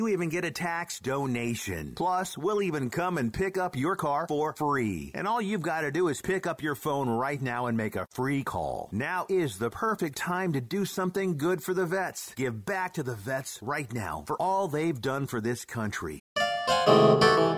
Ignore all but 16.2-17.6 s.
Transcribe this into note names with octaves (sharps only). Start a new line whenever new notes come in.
D5 F5
C5 F5 F#5 G#5
A2 C3 D#3 F#3 G#3
F#4 G4 A4 B4 C#5 G5
E3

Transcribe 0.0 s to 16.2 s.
You even get a tax donation. Plus, we'll even come and pick up your car for free. And all you've got to do is pick up your phone right now and make a free call. Now is the perfect time to do something good for the vets. Give back to the vets right now for all they've done for this country.